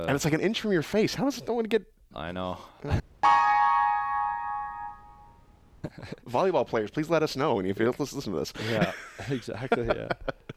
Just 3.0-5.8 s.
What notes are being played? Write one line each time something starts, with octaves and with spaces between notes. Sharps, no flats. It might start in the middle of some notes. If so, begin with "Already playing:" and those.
G#5 A#5 C#6 D#6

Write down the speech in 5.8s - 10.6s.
volleyball players? Please let us know. And if you listen, listen to this, yeah, exactly. Yeah.